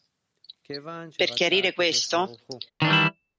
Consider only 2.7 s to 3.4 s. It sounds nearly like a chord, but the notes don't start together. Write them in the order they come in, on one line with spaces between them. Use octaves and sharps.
D#3 D4 E3 G3 E4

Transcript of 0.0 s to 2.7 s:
Per chiarire questo,